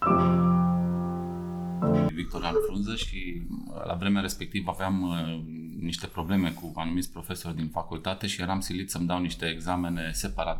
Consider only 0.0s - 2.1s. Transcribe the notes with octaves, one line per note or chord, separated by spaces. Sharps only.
E6
F2 C3 F3 C4 D6
F2 D3 A3 C4 E6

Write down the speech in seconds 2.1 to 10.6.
Victor Al Frunză și la vremea respectivă aveam uh, niște probleme cu anumiți profesori din facultate și eram silit să-mi dau niște examene separat